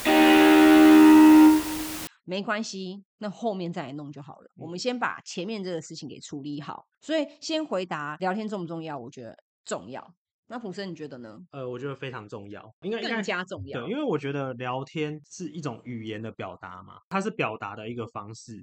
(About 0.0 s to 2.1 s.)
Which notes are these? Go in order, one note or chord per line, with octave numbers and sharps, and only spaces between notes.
D#4 G4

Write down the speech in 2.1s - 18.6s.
没关系，那后面再来弄就好了。我们先把前面这个事情给处理好。所以先回答聊天重不重要？我觉得重要。那普森，你觉得呢？呃，我觉得非常重要，应该更加重要。对，因为我觉得聊天是一种语言的表达嘛，它是表达的一个方式。